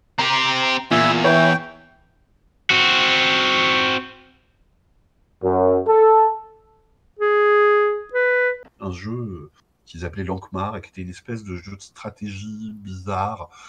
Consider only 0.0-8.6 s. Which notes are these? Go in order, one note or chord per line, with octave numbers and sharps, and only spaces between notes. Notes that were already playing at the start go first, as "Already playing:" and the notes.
C4 G4 A#5
E2 A#2 E5 G#5
E3 C#5 G5
C4 F#4
F#2
A4
G#4
B4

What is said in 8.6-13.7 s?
un jeu euh, qu'ils appelaient Lankmar, et qui était une espèce de jeu de stratégie bizarre